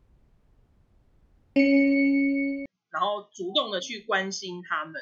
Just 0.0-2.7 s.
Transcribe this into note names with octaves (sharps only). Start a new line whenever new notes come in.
C#4 C#7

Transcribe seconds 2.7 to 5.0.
然后主动的去关心他们，